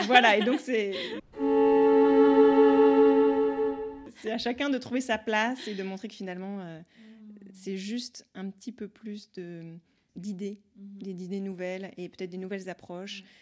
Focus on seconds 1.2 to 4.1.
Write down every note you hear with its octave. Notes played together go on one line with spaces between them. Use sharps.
C#4 A4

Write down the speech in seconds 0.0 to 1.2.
Voilà, et donc, c'est